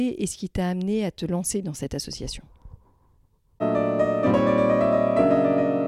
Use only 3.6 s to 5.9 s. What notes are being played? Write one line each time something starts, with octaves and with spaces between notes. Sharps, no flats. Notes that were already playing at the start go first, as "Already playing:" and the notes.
Already playing: A#2 F#3 A3 D4 D#5 E5
D5
D#5
A#2 G3 C4 D#4 D5
C#5
D5
D5
D#5
E5
D#5
C#3 F#3 A#3 D4 E5
D#5
D5
D#5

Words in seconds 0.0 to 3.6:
es et ce qui t'a amené à te lancer dans cette association.